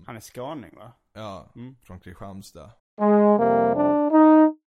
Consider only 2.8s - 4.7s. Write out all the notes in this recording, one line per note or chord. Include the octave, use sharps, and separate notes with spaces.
G#3
F2 C3 G3 A#3
D4
D#4